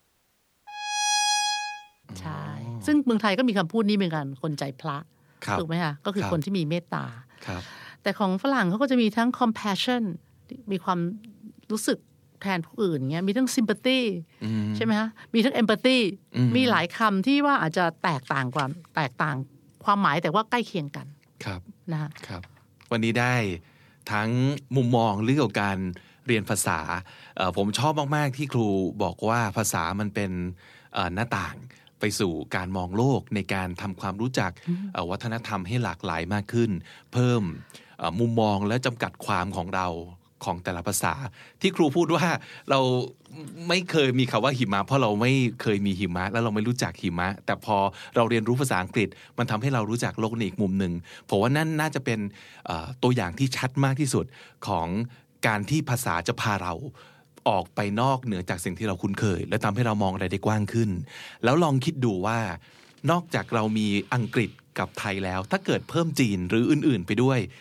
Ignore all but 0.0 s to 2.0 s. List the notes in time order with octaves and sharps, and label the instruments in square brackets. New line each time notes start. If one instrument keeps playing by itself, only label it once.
[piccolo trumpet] G#5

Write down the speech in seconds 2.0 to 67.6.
ใช่ซึ่งเมืองไทยก็มีคำพูดนี้เหมือนกันคนใจพระครับถูกไหมคะก็คือครับคนที่มีเมตตาครับ แต่ของฝรั่งเขาก็จะมีทั้ง compassion มีความรู้สึก แทนผู้อื่นเงี้ยมีทั้ง sympathy ใช่ไหมคะมีทั้ง empathy มีหลายคำที่ว่าอาจจะแตกต่างกันแตกต่างความหมายแต่ว่าใกล้เคียงกันครับนะคะครับวันนี้ได้ทั้งมุมมองเรื่องของการเรียนภาษาเอ่อผมชอบมาก ๆ ที่ครูบอกว่าภาษามันเป็นเอ่อหน้าต่างไปสู่การมองโลกในการทำความรู้จักเอ่อวัฒนธรรมให้หลากหลายมากขึ้นเพิ่มเอ่อมุมมองและจำกัดความของเราของแต่ละภาษาที่ครูพูดว่าเราไม่เคยมีคำว่าหิมะ เพราะเราไม่เคยมีหิมะ แล้วเราไม่รู้จักหิมะ แต่พอเราเรียนรู้ภาษาอังกฤษมันทำให้เรารู้จักโลกในอีกมุมหนึ่งผมว่านั่นน่าจะเป็นตัวอย่างที่ชัดมากที่สุดของการที่ภาษาจะพาเราออกไปนอกเหนือจากสิ่งที่เราคุ้นเคย และทำให้เรามองอะไรได้กว้างขึ้นแล้วลองคิดดูว่านอกจากเรามีอังกฤษ กับไทยแล้ว ถ้าเกิดเพิ่มจีนหรืออื่นๆ ไปด้วย